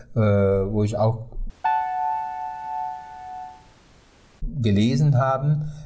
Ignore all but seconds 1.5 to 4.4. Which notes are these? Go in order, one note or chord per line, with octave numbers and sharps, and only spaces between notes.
F#5 A5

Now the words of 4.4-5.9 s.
gelesen habe,